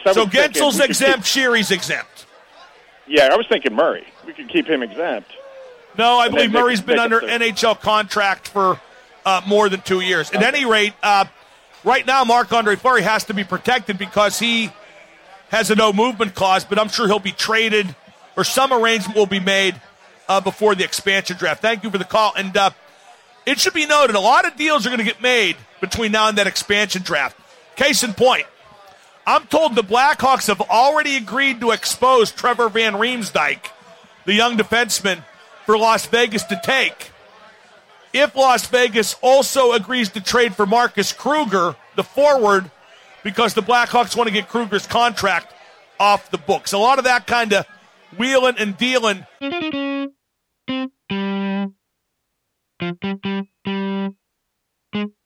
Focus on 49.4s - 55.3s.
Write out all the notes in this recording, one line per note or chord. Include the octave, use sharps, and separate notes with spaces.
C#4
F4
D#4
C#4
C4
G3
F3
G3
G3
G3
G#3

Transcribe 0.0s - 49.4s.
So thinking Guentzel's exempt, Sheary's exempt. yeah, I was thinking Murray. We could keep him exempt. No, I And believe Murray's been under the- NHL contract for uh, more than two years. At any rate, uh, right now, Marc Andre Fleury has to be protected because he has a no movement clause, but I'm sure he'll be traded or some arrangement will be made uh, before the expansion draft. Thank you for the call. And uh, it should be noted a lot of deals are going to get made between now and that expansion draft. Case in point, I'm told the Blackhawks have already agreed to expose Trevor Van Riemsdyk, the young defenseman, for Las Vegas to take. If Las Vegas also agrees to trade for Marcus Kruger, the forward, because the Blackhawks want to get Kruger's contract off the books. A lot of that kind of wheeling and dealing